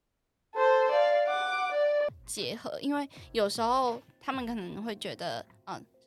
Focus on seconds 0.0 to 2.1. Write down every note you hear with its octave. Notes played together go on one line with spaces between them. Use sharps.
A4 C5
D5 F5
F#5 D6
D5